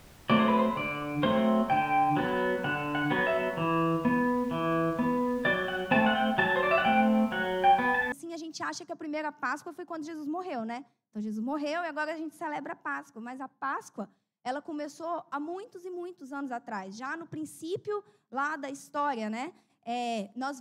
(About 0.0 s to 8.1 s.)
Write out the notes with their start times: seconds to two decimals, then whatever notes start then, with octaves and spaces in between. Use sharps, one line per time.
0.30 F#3 A3 C4 D5
0.39 C5
0.48 B4
0.59 C5
0.76 D3 D5
1.23 F#3 A3 C4 C5
1.70 D3 G5
2.17 F#3 B3
2.64 D3 F#5
2.95 F#5
3.10 F#3 B3
3.27 E5
3.57 E3
4.05 B3
4.51 E3
4.99 B3
5.45 F#3 D5
5.68 F#5
5.91 A3 C4 A5
6.06 F#5
6.15 G5
6.38 F#3 A5
6.56 C5
6.63 D5
6.71 E5
6.78 F#5
6.85 A3 C4 G5
7.32 F#3 F#5
7.64 G5
7.78 B3
7.94 A5